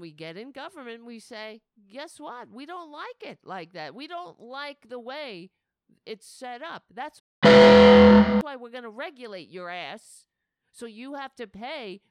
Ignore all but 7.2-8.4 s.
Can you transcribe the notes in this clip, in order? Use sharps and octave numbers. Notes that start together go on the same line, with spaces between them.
G#3 B4 E5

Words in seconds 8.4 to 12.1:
why we're going to regulate your ass. So you have to pay